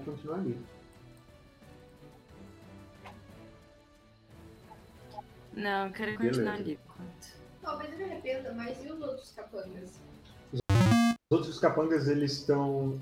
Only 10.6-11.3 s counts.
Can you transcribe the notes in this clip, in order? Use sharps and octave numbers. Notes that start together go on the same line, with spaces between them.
G2
A#2
F#3
A2
A#3